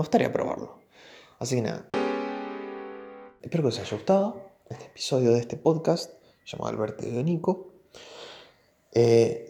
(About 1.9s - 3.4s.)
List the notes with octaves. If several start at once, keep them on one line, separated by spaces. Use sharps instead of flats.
G#3 B3 C#4 G4 A4